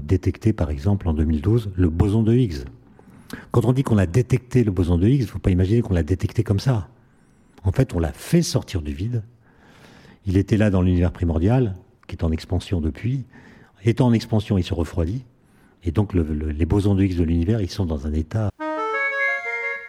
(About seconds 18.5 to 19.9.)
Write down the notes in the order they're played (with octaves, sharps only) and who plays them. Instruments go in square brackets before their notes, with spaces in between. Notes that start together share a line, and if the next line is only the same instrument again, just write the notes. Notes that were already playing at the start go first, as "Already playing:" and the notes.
[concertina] D#4
A4
[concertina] C#5 [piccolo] C#7
[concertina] C#5
[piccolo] C7
[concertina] F5
A#4
C#5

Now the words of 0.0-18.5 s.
détecté, par exemple, en 2012, le boson de Higgs. Quand on dit qu'on a détecté le boson de Higgs, il ne faut pas imaginer qu'on l'a détecté comme ça. En fait, on l'a fait sortir du vide, il était là dans l'univers primordial, qui est en expansion depuis. Étant en expansion, il se refroidit. Et donc les bosons de Higgs de l'univers, ils sont dans un état